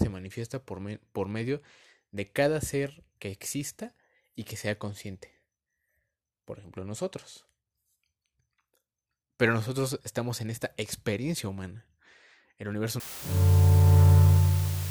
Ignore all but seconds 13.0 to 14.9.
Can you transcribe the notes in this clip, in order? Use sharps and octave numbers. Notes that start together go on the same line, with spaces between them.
F#2 D3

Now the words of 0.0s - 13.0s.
se manifiesta por, por medio de cada ser que exista y que sea consciente. Por ejemplo, nosotros. Pero nosotros estamos en esta experiencia humana. El universo